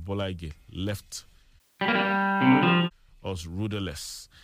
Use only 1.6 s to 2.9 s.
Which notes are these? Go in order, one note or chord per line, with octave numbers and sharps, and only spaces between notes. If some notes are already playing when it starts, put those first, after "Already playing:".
G3
A#3
G3
C3
D3
F3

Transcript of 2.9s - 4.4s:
us rudderless.